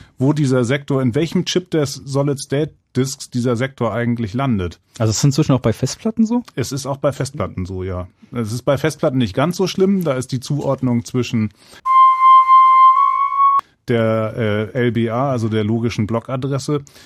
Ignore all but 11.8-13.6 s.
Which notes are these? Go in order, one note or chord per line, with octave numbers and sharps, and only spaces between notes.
C6
C#6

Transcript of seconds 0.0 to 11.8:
wo dieser Sektor, in welchem Chip des Solid State Disks dieser Sektor eigentlich landet. Also ist es inzwischen auch bei Festplatten so? Es ist auch bei Festplatten so, ja. Es ist bei Festplatten nicht ganz so schlimm, da ist die Zuordnung zwischen